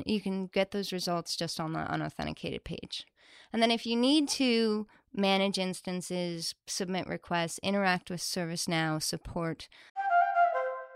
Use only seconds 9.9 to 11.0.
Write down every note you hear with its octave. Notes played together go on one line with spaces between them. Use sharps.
G5
F5
G5
F5
E5
C5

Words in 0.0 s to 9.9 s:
You can get those results just on the unauthenticated page. And then if you need to manage instances, submit requests, interact with ServiceNow support